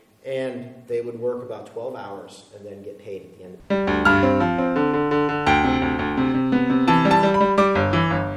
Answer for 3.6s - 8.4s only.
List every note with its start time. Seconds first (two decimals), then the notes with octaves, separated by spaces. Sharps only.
3.70 G3
3.87 D2
4.05 G2 F6
4.23 C4
4.40 F3
4.58 C4
4.76 D3
4.93 D3
5.11 D3
5.29 D3
5.47 D2 G5
5.64 C3
5.82 D2
5.99 D2
6.17 C3
6.34 C3
6.52 B3
6.70 C3
6.88 E3 A5
7.05 G3
7.11 A5
7.23 G3
7.34 B5
7.40 G3
7.58 G3 D6
7.75 G1
7.93 E3
8.10 G1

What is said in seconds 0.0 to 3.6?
And they would work about 12 hours and then get paid at the end of